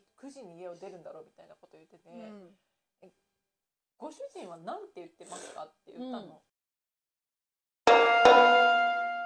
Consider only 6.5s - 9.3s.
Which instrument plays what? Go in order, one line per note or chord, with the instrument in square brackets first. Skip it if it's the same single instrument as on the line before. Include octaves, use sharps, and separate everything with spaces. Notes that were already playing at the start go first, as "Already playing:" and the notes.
[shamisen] A#3 [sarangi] F5
[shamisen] B3